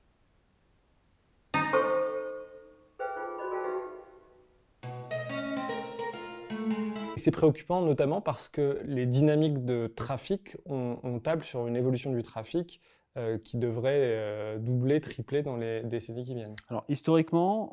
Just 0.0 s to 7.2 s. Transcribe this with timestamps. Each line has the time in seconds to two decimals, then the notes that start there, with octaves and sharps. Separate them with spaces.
1.54 D#4
1.73 A4 C5 C#6
2.99 G#4 B4 C5 E5 F5 G5
3.16 D#4 F4 G#4
3.38 F#4 C5 D5 D#5 B5
3.51 G#4 A#4 D5 F5 G5 A5
3.64 D#4 F#4 G4 B4 E5 F5
4.83 B2
5.11 D#5
5.29 C#4
5.56 C4
5.69 A#4
5.99 A#4
6.13 F4
6.50 A3
6.70 G#3
6.96 E4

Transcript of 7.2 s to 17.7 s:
c'est préoccupant notamment parce que les dynamiques de trafic, on, on table sur une évolution du trafic euh, qui devrait euh, doubler, tripler dans les décennies qui viennent. Alors historiquement,